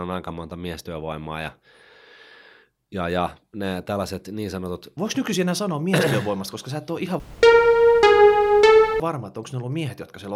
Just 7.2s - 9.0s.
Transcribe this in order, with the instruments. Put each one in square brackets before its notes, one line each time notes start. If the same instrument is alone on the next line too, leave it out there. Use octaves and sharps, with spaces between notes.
[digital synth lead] A#4
G#4
A4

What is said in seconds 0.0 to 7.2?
on aika monta miestyövoimaa ja, ja, ja ne tällaiset niin sanotut, Voiko nykyisin enää sanoa miestyövoimasta, koska sä et ole ihan